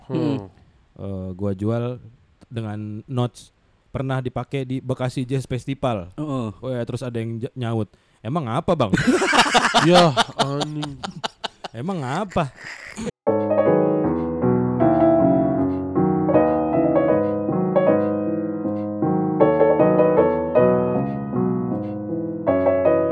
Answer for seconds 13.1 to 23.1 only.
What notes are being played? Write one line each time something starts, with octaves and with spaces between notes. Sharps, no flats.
G#2 A4 C#5
D#5
C#5
D#3 F#3 G#4 B4
E2
B2 F#3
D#2 E4
E4
C#3 F#3
F#2
D#3 F#3
C#5
D#2 B4 D#5
C#3 E3 E5
D#5
C#5
G#2 B4 D#5
D#3 F#3
C#5
G#2 B4 D#5
E3
G#2
D#3 F#3
D#2 A4 C#5
A4 C#5
C#5
D#3 F#3 B4 D#5
B4 D#5
E2 A4 C#5
B2 F#3 B4 D#5
C#2
B2 F#3
G#2
E3
F#2 C#5 E5
C#5 E5
E3 B4 D#5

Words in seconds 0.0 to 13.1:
Hmm. Eh, gua jual dengan notes pernah dipakai di Bekasi Jazz Festival. Heeh. Oh ya, terus ada yang nyaut. Emang apa bang? ya anjing. Emang apa?